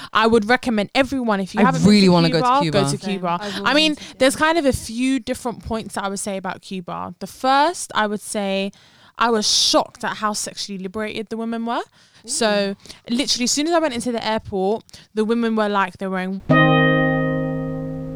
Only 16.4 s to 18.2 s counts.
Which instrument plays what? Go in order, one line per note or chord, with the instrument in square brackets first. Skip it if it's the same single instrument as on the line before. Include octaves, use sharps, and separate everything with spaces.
[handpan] D#3 C4 D#5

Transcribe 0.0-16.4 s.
I would recommend everyone if you I haven't really wanna go to Cuba, go to Cuba. I've I mean, there's kind of a few different points that I would say about Cuba. The first, I would say, I was shocked at how sexually liberated the women were. So, literally, as soon as I went into the airport, the women were like, they're wearing